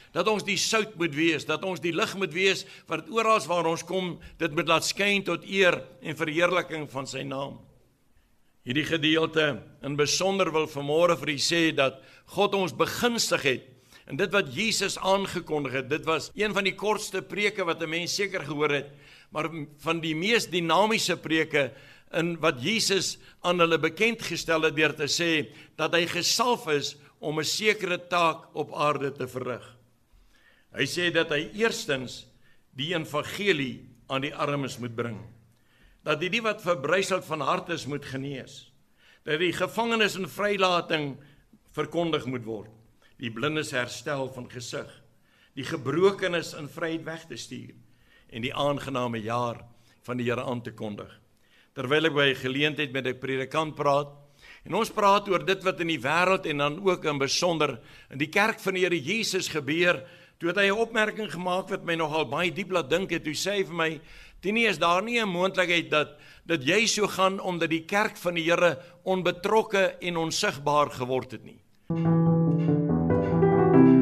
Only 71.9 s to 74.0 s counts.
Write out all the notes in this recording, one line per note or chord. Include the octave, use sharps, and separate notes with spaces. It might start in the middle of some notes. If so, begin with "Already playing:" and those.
Already playing: E3
E3
E3
D3
D3
E2
G2 B4
B4
E3
G4
E3
F#4
C3 E4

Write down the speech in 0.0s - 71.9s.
Dat ons die sout moet wees, dat ons die lig moet wees wat oral waar ons kom, dit moet laat skyn tot eer en verheerliking van sy naam. Hierdie gedeelte in besonder wil vanmôre vir u sê dat God ons begunstig het. En dit wat Jesus aangekondig het, dit was een van die kortste preke wat 'n mens seker gehoor het, maar van die mees dinamiese preke in wat Jesus aan hulle bekend gestel het deur te sê dat hy gesalf is om 'n sekere taak op aarde te verrig. Hy sê dat hy eerstens die evangelie aan die armes moet bring dat die die wat verbryseld van hart is moet genees. Dat die gevangenes in vrylating verkondig moet word. Die blindes herstel van gesig. Die gebrokenes in vryheid weg te stuur en die aangename jaar van die Here aan te kondig. Terwyl ek by geleentheid met 'n predikant praat en ons praat oor dit wat in die wêreld en dan ook in besonder in die kerk van die Here Jesus gebeur, toe het hy 'n opmerking gemaak wat my nogal baie diep laat dink het. Hy sê vir my Tienie is daar nie 'n moontlikheid dat dat jy so gaan omdat die kerk van die Here onbetrokke en onsigbaar geword het nie.